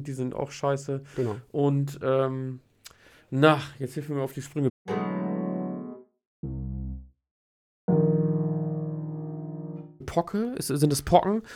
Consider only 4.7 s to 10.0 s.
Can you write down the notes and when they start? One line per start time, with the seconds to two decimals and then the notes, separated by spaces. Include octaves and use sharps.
4.88 B2 D3 E3 F#3 G#3 A3
6.43 C2
7.88 A#1 D#3